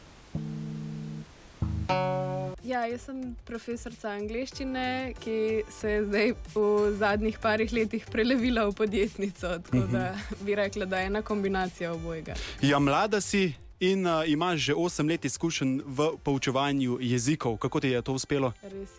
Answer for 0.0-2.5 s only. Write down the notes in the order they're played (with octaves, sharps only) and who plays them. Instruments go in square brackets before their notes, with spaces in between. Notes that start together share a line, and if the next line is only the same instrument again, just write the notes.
[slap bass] D#3 A3
D#2 G#2
[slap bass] C#3 [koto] F#3